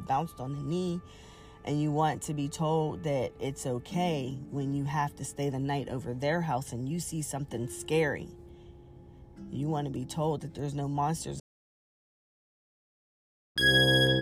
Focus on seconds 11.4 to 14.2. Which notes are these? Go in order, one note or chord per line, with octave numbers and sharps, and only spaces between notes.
C2 G#6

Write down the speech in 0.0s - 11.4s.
bounced on the knee and you want to be told that it's okay when you have to stay the night over their house and you see something scary. You want to be told that there's no monsters